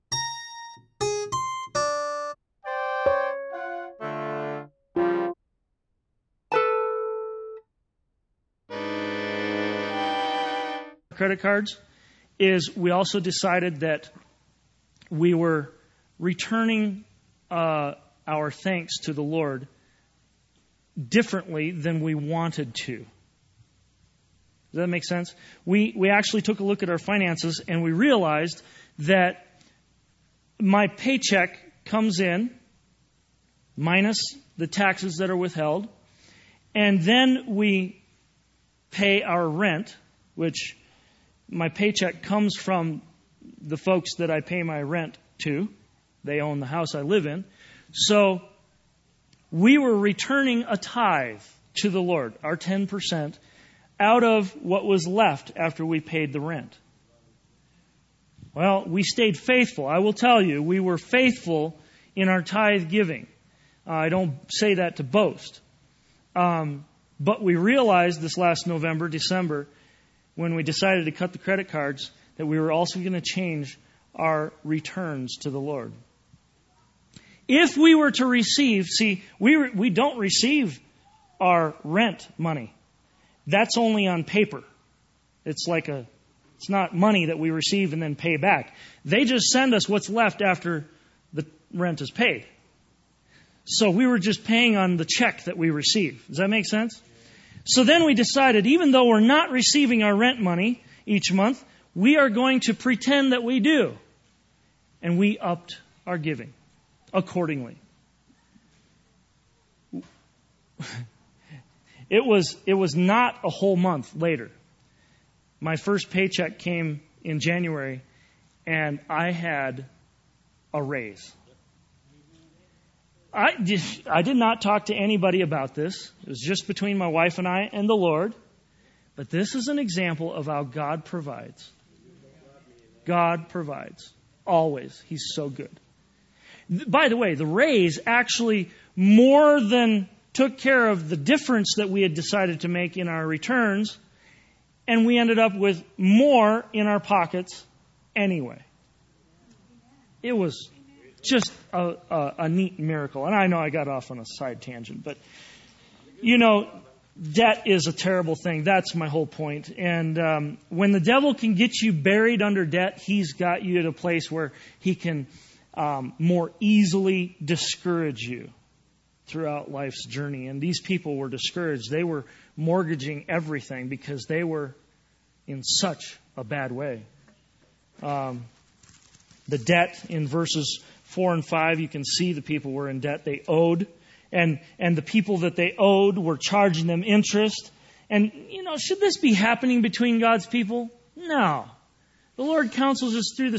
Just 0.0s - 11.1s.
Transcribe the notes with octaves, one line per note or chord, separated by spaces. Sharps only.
A#5
G#4
C6
D4
C5 D5 G5
C#5
F4 F#5
D3 A3 F4
C#3 F3 G3 F4
A4 B4 A5
G#2 D4 D#4 B4
G5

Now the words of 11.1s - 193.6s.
credit cards, is we also decided that we were returning uh, our thanks to the Lord differently than we wanted to. Does that make sense? We, we actually took a look at our finances and we realized that my paycheck comes in minus the taxes that are withheld, and then we pay our rent, which my paycheck comes from the folks that I pay my rent to. They own the house I live in. So we were returning a tithe to the Lord, our 10%, out of what was left after we paid the rent. Well, we stayed faithful. I will tell you, we were faithful in our tithe giving. Uh, I don't say that to boast. Um, but we realized this last November, December, when we decided to cut the credit cards, that we were also going to change our returns to the Lord. If we were to receive, see, we, re, we don't receive our rent money. That's only on paper. It's like a, it's not money that we receive and then pay back. They just send us what's left after the rent is paid. So we were just paying on the check that we receive. Does that make sense? So then we decided, even though we're not receiving our rent money each month, we are going to pretend that we do. And we upped our giving accordingly. It was, it was not a whole month later. My first paycheck came in January and I had a raise. I I did not talk to anybody about this. It was just between my wife and I and the Lord. But this is an example of how God provides. God provides. Always. He's so good. By the way, the raise actually more than took care of the difference that we had decided to make in our returns, and we ended up with more in our pockets anyway. It was just a, a, a neat miracle. And I know I got off on a side tangent, but you know, debt is a terrible thing. That's my whole point. And um, when the devil can get you buried under debt, he's got you at a place where he can um, more easily discourage you throughout life's journey. And these people were discouraged. They were mortgaging everything because they were in such a bad way. Um, the debt in verses 4 and 5, you can see the people were in debt. They owed. And, and the people that they owed were charging them interest. And, you know, should this be happening between God's people? No. The Lord counsels us through the